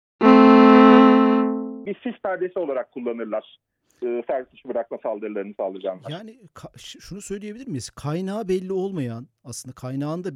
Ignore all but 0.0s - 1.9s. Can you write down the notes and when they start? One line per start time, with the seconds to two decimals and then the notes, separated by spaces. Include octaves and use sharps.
0.21 A3 C4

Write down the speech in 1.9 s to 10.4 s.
bir sis perdesi olarak kullanırlar. E, servis dışı bırakma saldırılarını sağlayacağımlar. Yani şunu söyleyebilir miyiz? Kaynağı belli olmayan aslında kaynağın da